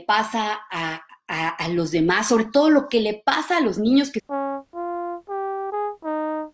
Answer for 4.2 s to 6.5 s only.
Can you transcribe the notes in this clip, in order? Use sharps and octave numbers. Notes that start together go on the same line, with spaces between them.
C#4
F4
G4
G#4
D#4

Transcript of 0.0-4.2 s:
pasa a, a, los demás, sobre todo lo que le pasa a los niños que